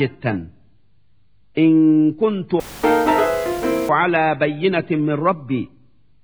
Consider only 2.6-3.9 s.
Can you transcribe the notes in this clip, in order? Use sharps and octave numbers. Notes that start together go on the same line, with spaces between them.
A#3 D#4 A4 A#4 F5 G5
C4 D#4 A#4 E5 A5 A#5
G#4 B4 C5 E5
F4
A#3 C4 E4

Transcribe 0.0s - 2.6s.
jettan? In kuntu